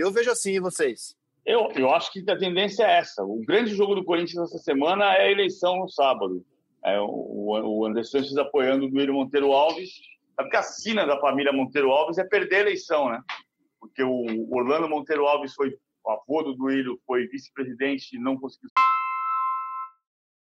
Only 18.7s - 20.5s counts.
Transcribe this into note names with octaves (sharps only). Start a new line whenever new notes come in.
C6 E6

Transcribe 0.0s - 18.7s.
Eu vejo assim, vocês? Eu, eu acho que a tendência é essa. O grande jogo do Corinthians essa semana é a eleição no sábado. É, o, o André Sanches apoiando o Duílio Monteiro Alves. Sabe que a sina da família Monteiro Alves é perder a eleição, né? porque o Orlando Monteiro Alves foi o avô do Duílio, foi vice-presidente e não conseguiu